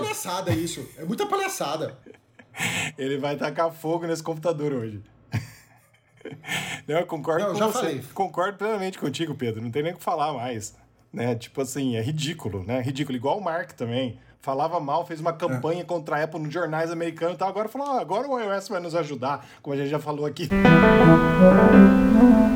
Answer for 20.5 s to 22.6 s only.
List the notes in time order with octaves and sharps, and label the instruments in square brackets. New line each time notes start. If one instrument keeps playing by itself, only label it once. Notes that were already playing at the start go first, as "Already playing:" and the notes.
Already playing: [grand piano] G3
[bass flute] E3 [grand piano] B3
[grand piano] A3
[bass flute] E3 [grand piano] B3
[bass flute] F#3
[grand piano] G3
A3
B3
[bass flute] G3 [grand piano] C4
[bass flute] A3
B3
A3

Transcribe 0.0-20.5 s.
palhaçada isso. É muita palhaçada. Ele vai tacar fogo nesse computador hoje. Não, eu concordo Não, com você. falei. Concordo plenamente contigo, Pedro. Não tem nem o que falar mais. né? Tipo assim, é ridículo, né? Ridículo. Igual o Mark também. Falava mal, fez uma campanha é. contra a Apple nos jornais americanos e tal. Agora falou, ah, agora o iOS vai nos ajudar, como a gente já falou aqui.